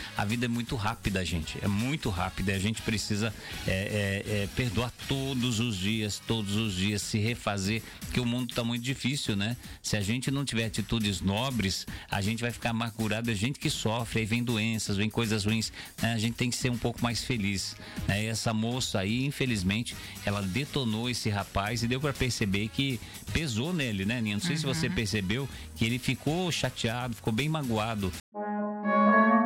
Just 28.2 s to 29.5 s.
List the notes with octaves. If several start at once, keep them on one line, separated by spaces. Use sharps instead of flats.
G#3
G#3
G#3 C#5
A#3
A3
A#3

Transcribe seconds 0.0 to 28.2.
A vida é muito rápida, gente. É muito rápida. A gente precisa é, é, é perdoar todos os dias, todos os dias, se refazer, porque o mundo está muito difícil, né? Se a gente não tiver atitudes nobres, a gente vai ficar amargurado. A gente que sofre, aí vem doenças, vem coisas ruins. Né? A gente tem que ser um pouco mais feliz. Né? Essa moça aí, infelizmente, ela detonou esse rapaz e deu para perceber que pesou nele, né, Ninha? Não sei uhum. se você uhum. percebeu que ele ficou chateado, ficou bem magoado.